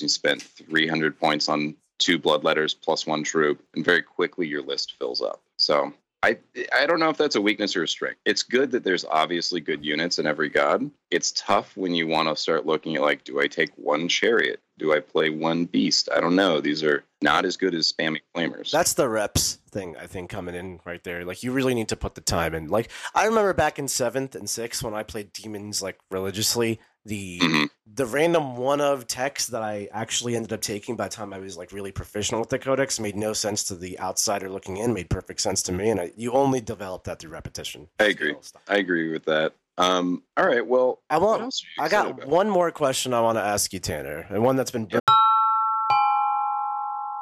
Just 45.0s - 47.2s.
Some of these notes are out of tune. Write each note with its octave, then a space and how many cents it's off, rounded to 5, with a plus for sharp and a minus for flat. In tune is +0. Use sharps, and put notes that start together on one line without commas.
A5 -15 C#6 +5 E6 +30
G#5 -5 C6 +0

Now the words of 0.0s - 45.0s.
you spent 300 points on two bloodletters plus one troop, and very quickly your list fills up. So I I don't know if that's a weakness or a strength. It's good that there's obviously good units in every god. It's tough when you want to start looking at like, do I take one chariot? Do I play one beast? I don't know. These are not as good as spamming flamers. That's the reps thing, I think, coming in right there. Like, you really need to put the time in. Like, I remember back in seventh and sixth when I played demons like religiously. The Mhm. the random one of text that I actually ended up taking by the time I was like really proficient with the codex made no sense to the outsider looking in. Made perfect sense to me, and I, you only develop that through repetition. I agree. I agree with that. Um, all right. Well, I want. else are you I got about? one more question I want to ask you, Tanner, and one that's been Yeah.